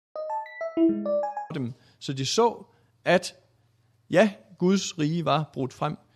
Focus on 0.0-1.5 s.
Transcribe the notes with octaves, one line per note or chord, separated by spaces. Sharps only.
D#5
A5
B6
E5
E4
G#3
D5
G#5
G#5